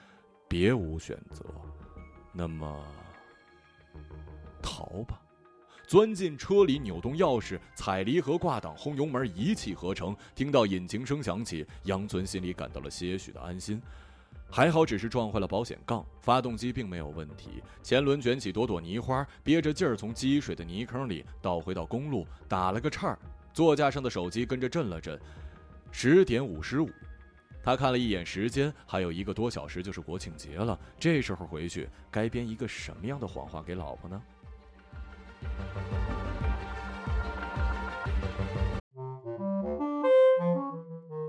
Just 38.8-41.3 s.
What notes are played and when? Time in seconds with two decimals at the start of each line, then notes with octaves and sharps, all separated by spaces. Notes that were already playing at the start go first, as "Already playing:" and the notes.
38.94 C3
39.24 A#2
39.39 G3
39.62 D2
39.79 D4
40.04 C5
40.39 F3
40.55 C#4
40.71 E3
40.89 E3
41.07 D#3